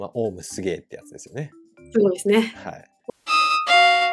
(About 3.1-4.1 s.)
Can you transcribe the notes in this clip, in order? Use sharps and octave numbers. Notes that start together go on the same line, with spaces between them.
D#6 E6
F#4 F5